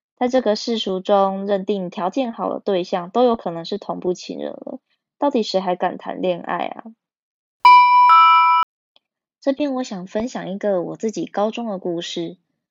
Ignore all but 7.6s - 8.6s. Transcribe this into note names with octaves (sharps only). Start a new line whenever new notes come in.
B5 D7
E6